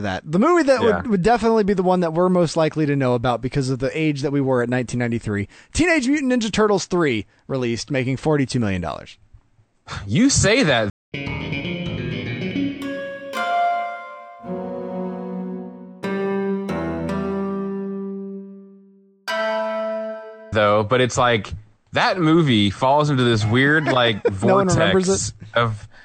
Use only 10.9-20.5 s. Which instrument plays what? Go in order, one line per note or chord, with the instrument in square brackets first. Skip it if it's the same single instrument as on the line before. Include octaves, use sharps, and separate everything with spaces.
[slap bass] C#3
D#1
G2
C#3
F3
G#1
B2
G2
A#2
F#3
C#4
[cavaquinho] C#5
C5 D5 F5
[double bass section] F#3 A#3 B3
[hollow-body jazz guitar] G3
E2
G3
[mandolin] A3 B5 G6